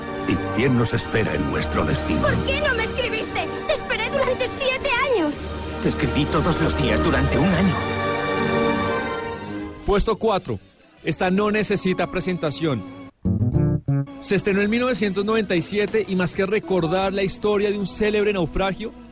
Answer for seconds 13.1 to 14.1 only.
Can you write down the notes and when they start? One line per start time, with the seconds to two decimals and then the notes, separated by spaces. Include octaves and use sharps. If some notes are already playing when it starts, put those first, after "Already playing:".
13.25 F#2 A2
13.39 G#2 B2
13.52 D#1 A#2 D3 F3
13.88 C#3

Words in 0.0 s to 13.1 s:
¿Y quién nos espera en nuestro destino? ¿Por qué no me escribiste? Te esperé durante siete años. Te escribí todos los días durante un año. Puesto 4. Esta no necesita presentación.